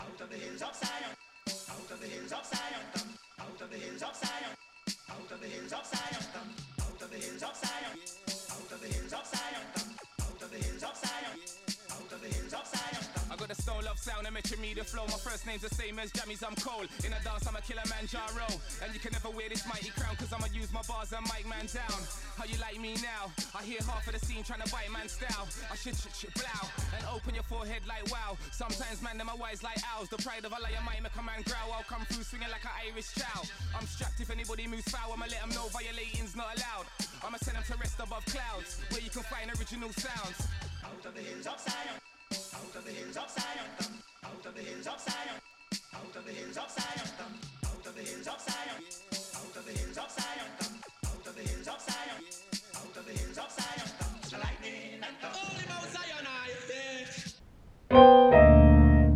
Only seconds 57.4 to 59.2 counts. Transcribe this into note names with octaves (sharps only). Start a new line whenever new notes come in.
B3 C5 G5
D2 A#2 A#3 D#5 E5